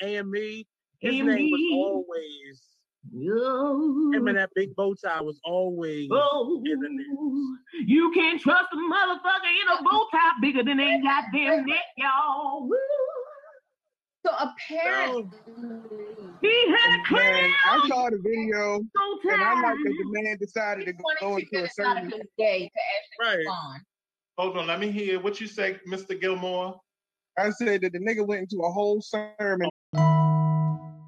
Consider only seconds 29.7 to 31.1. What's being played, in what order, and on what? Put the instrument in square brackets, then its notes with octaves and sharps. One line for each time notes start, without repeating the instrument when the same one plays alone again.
[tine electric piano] D#3 E5 F#5 B5